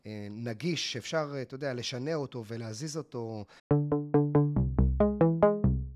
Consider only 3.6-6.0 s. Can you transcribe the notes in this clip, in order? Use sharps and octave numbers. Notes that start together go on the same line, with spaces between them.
D3
D3
D3
D3
C2
C2
G#3
E3
G#3
C2